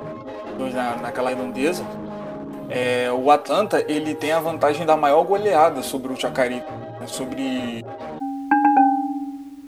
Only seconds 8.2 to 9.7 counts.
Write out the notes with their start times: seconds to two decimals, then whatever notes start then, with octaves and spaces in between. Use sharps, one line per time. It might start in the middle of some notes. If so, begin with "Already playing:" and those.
Already playing: C#4
8.51 D4
8.65 D4
8.77 C#4